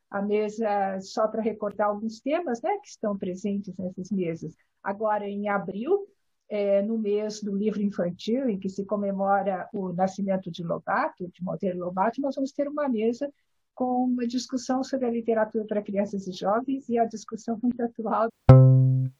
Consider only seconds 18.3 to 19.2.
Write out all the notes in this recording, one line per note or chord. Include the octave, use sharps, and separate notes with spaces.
C3 C4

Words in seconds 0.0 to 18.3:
A mesa, só para recordar alguns temas né, que estão presentes nessas mesas. Agora, em abril, é, no mês do livro infantil, em que se comemora o nascimento de Lobato, de Monteiro Lobato, nós vamos ter uma mesa com uma discussão sobre a literatura para crianças e jovens e a discussão muito atual